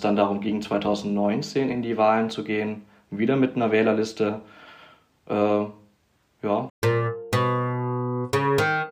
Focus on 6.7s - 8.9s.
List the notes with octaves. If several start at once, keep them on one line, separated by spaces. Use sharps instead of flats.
A#2
B2
C#3
D#3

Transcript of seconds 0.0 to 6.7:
dann darum ging, 2019 in die Wahlen zu gehen, wieder mit einer Wählerliste, äh, ja,